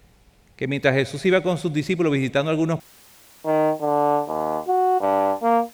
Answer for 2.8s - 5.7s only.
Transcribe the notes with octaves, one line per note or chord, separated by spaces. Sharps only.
D#3
D3
D#2
F#4
G2
A#3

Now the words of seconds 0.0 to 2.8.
que mientras Jesús iba con sus discípulos visitando algunos